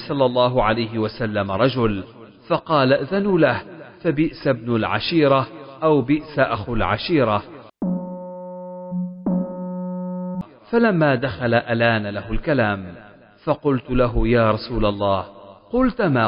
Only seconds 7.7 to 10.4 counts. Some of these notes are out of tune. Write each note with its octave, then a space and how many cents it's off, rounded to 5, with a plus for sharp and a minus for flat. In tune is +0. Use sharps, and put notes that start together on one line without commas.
F#3 -40
F#3 -35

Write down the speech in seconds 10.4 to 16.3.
فلما دخل ألان له الكلام فقلت له يا رسول الله قلت ما